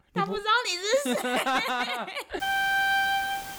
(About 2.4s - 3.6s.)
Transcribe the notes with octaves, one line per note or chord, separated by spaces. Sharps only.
G5